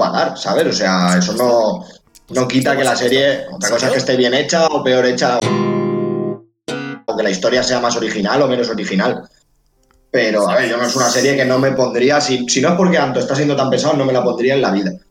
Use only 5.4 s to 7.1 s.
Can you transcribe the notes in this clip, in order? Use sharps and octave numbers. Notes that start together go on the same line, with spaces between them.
B2 D#3 G3 G#3 F4
C#3 A#3 B3